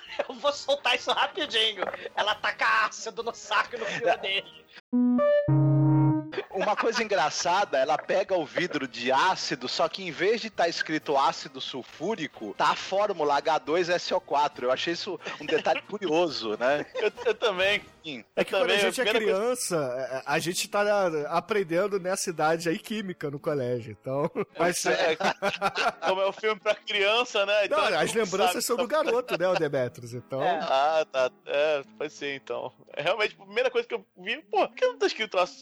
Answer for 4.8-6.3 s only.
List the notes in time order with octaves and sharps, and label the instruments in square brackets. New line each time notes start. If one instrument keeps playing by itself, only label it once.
[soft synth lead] B3
D5
[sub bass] C#3 [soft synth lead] D#4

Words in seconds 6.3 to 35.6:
Uma coisa engraçada, ela pega o vidro de ácido, só que em vez de estar escrito ácido sulfúrico, tá a fórmula H2SO4. Eu achei isso um detalhe curioso, né? Eu, eu também. Sim. É que quando a gente é primeira coisa- criança, a gente tá aprendendo nessa idade aí química no colégio, então... Mas, É, como é um filme pra criança, né? não, a gente as lembranças sabe. são do garoto, né, o Demetrius, então... Ah, tá. É, pode ser então. É realmente a primeira coisa que eu vi, pô, por que não tá escrito ácido